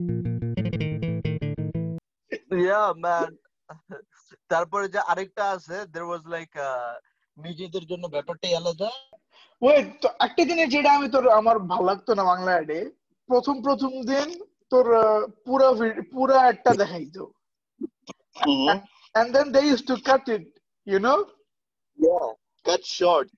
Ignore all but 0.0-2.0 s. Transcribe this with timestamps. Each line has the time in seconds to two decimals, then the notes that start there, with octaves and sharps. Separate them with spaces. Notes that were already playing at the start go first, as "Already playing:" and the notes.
Already playing: F3
0.09 A#2
0.25 A#2
0.42 A#2
0.57 A2 F#3
0.65 F3
0.73 A2 E3
0.80 D#3
0.92 A2
1.02 E3
1.08 A2
1.25 A2 D#3
1.41 A2 D3
1.58 A2 D#3
1.74 A2 E3